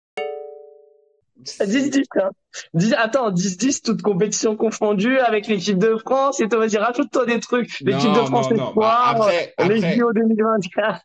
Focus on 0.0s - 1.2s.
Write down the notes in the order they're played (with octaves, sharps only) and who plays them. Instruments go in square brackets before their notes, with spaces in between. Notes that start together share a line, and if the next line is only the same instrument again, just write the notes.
[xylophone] G#4 A4 D5 F#5 C#7 F7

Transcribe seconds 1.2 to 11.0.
10-10, hein. attends, 10-10, toute compétition confondue avec l'équipe de France, et toi, vas-y, rajoute-toi des trucs. L'équipe de France, c'est quoi? Bah, après, les JO 2024.